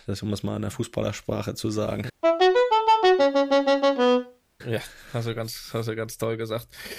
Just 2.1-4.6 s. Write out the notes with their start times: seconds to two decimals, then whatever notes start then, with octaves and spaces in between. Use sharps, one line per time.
2.24 E4
2.41 F#4
2.56 B4
2.72 A4
2.88 A4
3.04 F#4
3.20 C#4
3.35 C#4
3.51 C#4
3.67 C#4
3.83 C#4
3.99 B3